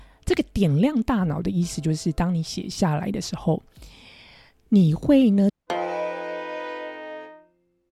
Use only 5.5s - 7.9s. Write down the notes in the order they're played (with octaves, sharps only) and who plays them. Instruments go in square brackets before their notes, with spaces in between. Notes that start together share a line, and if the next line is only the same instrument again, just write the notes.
[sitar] F2 [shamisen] F3 [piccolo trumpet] D#4 [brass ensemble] B4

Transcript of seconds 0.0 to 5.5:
这个点亮大脑的意思就是，当你写下来的时候。你会呢？